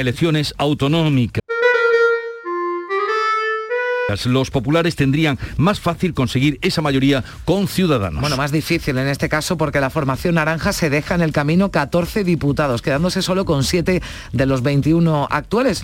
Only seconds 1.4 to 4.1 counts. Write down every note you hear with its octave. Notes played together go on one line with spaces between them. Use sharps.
A#4
B4
A#4
A#4
F4
G4
G#4
A4
B4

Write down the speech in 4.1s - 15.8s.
Los populares tendrían más fácil conseguir esa mayoría con Ciudadanos. Bueno, más difícil en este caso porque la formación naranja se deja en el camino 14 diputados, quedándose solo con 7 de los 21 actuales.